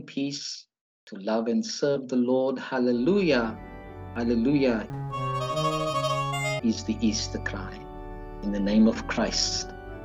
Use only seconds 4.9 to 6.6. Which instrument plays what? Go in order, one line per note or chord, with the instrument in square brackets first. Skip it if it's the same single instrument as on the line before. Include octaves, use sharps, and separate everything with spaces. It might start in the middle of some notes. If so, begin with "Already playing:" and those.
Already playing: [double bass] C#3
[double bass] C3 [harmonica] C#5
[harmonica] C#5
D#5
C#5
[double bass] D#3 [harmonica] D#5
[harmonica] C#5
D#5
C#5
D#5
[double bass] C#3 [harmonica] C#5
[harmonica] D#5
C#5
F5
D#5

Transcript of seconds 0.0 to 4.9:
peace to love and serve the Lord. Hallelujah. Hallelujah